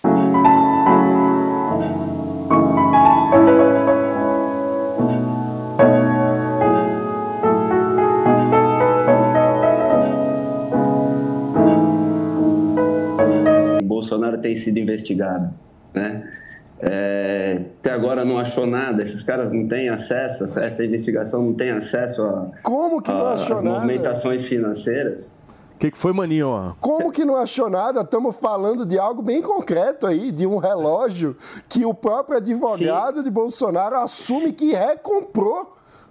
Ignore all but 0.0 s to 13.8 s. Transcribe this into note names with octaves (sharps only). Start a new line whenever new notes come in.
C#3 F#3 A3 C#4
B5
A5
C#3 F#3 A3 C#4 B5
F#2 C#3 E3 A3 D#4
F#2 C#3 E3 A3 D#4 C#6
B5
G#5
A5
A2 G#3 C#4 E4 C#5
B4
C#5
C#5
A2 G#3 C#4 E4
B2 A3 D#4
B2 A3 D#4 C#5
A2 F#3 A3 G#4
A2 F#3 A3 A4
F#4
G#4
B2 G#3 D#4 G#4
A4
B4
B2 G#3 D#4 C#5
D#5
E5
E5
C#3 G#3 B3 D#5
C#3 G#3 B3
G#2 E3 A3 D#4
G#2 E3 A3 D#4
B4
G#2 D#3 A3 C#5
D#5